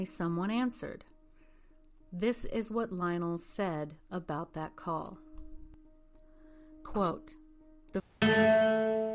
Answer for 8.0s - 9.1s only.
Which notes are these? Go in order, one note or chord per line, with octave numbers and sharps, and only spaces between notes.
A3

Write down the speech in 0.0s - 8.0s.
someone answered. This is what Lionel said about that call. Quote, the